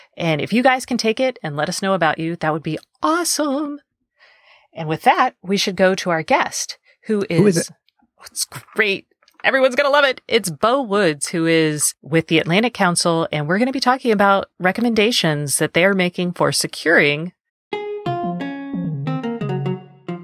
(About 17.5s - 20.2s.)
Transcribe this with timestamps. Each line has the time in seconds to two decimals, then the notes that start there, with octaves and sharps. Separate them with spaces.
17.73 G#4
18.06 C3 F4
18.23 F3
18.41 C#4
18.74 F3
18.84 D#3
18.94 C#3
19.05 D#3 C4
19.23 A#3
19.41 C#3 G#3
19.49 F#3
19.66 F#3
20.08 F3